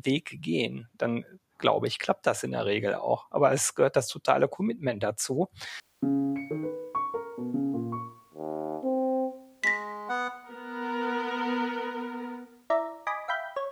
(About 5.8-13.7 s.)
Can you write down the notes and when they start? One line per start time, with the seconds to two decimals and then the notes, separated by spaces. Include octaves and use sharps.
6.02 C#3
6.36 C#7
6.51 D#3
6.63 B4
6.95 C#6
7.14 A#4
7.38 B2
7.54 C#3
7.73 A#2
7.92 C#6
8.35 D#2
8.83 C4
9.64 G#3 A#6 B6
10.09 B3 F#5
10.48 B3 A#4
12.70 E4 D5 E5 A#5
13.07 D#5 G#5 B5 D6
13.28 E5 F5 G5 B5 G6
13.56 C#5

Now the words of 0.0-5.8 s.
Weg gehen, dann glaube ich, klappt das in der Regel auch. Aber es gehört das totale Commitment dazu.